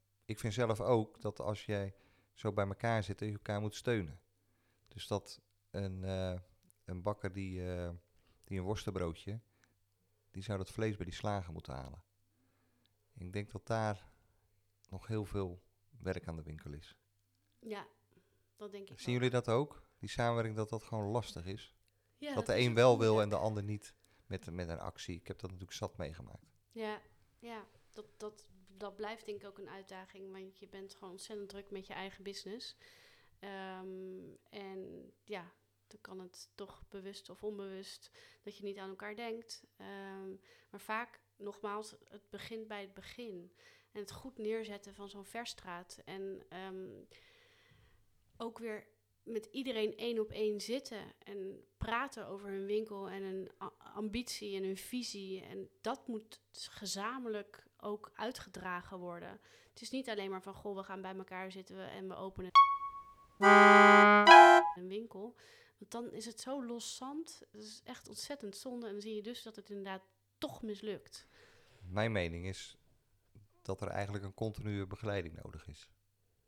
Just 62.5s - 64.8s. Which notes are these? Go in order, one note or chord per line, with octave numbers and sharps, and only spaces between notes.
C#6
G#3 G4 B5
F4 E5 G5 G#5 B5